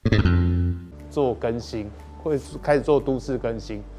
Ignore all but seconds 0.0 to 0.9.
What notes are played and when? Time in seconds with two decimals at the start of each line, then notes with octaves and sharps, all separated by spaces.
0.05 A2
0.12 G#2
0.18 F#2
0.25 F2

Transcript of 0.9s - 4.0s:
做更新，会开始做都市更新。